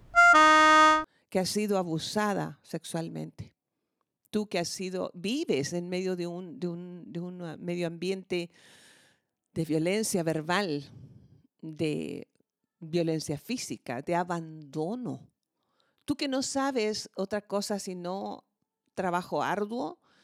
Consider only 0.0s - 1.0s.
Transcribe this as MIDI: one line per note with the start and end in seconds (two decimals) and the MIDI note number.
0.16 0.32 77
0.34 0.99 63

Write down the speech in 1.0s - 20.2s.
que has sido abusada sexualmente. Tú que has sido, vives en medio de un, de un, de un medio ambiente de violencia verbal, de violencia física, de abandono. Tú que no sabes otra cosa sino trabajo arduo